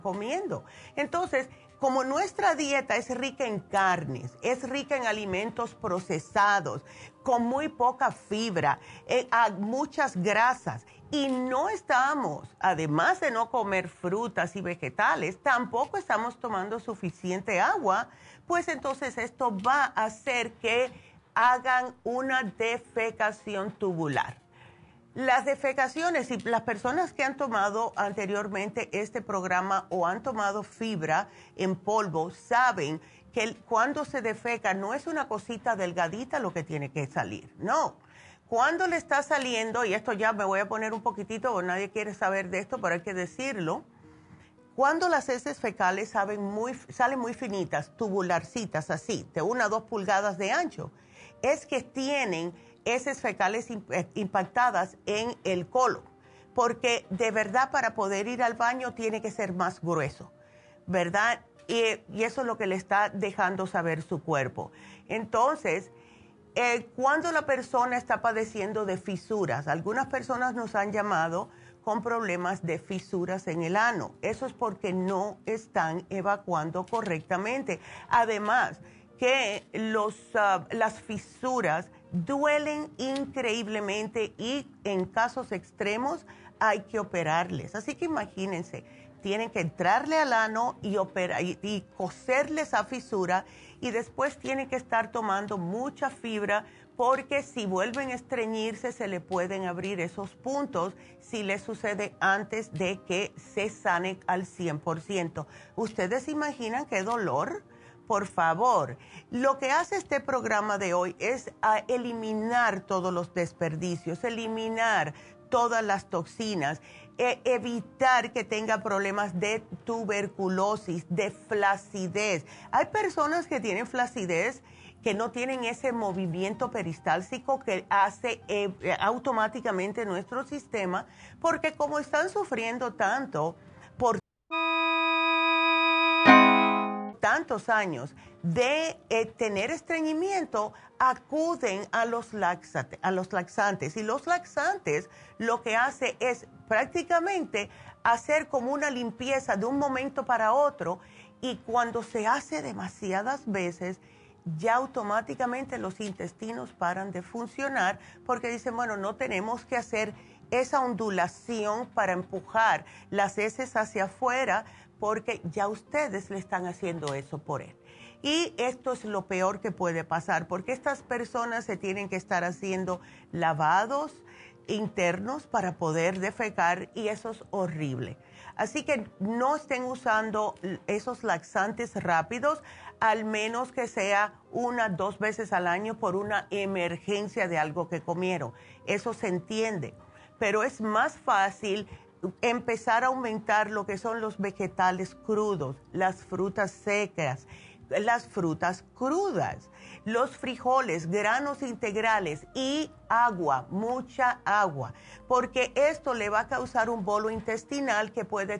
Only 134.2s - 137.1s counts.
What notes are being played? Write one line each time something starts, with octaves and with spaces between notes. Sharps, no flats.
E4 D#6
G#3 C4 F#5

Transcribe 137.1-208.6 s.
tantos años de eh, tener estreñimiento, acuden a los, a los laxantes. Y los laxantes lo que hace es prácticamente hacer como una limpieza de un momento para otro y cuando se hace demasiadas veces, ya automáticamente los intestinos paran de funcionar porque dicen, bueno, no tenemos que hacer esa ondulación para empujar las heces hacia afuera porque ya ustedes le están haciendo eso por él. Y esto es lo peor que puede pasar, porque estas personas se tienen que estar haciendo lavados internos para poder defecar y eso es horrible. Así que no estén usando esos laxantes rápidos, al menos que sea una, dos veces al año por una emergencia de algo que comieron. Eso se entiende. Pero es más fácil empezar a aumentar lo que son los vegetales crudos, las frutas secas, las frutas crudas, los frijoles, granos integrales y agua, mucha agua, porque esto le va a causar un bolo intestinal que puede